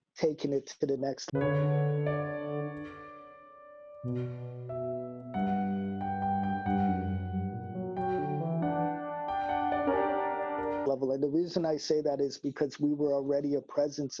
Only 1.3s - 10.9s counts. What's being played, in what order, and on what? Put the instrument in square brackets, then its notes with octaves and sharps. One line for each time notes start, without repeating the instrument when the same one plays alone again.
[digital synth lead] C#3 [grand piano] B4
[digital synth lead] D3 [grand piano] C#5
[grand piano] D5
[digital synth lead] B2
[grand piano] E5
[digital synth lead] G2 [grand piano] F#5
[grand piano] G5
G5
G5
[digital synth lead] G2 [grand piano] F#5
[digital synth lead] F#2
F#2
G2
A#2
F#3
[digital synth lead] F#3 [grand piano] G5
[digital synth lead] D3
E3
[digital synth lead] D4 [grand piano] F#5
[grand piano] G5
F#5
D5
[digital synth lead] C#4 [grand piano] A#4
[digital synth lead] D4 [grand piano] G4
[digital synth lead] D4
D4
[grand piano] A#4